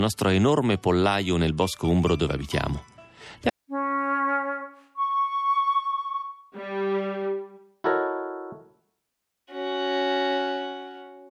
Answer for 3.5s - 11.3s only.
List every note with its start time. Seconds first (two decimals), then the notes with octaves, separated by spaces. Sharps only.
3.69 C#4
4.96 C#6
6.55 G3
7.84 E4 F#4 A4 A#4 C#5 D#5
9.51 C#4 F#4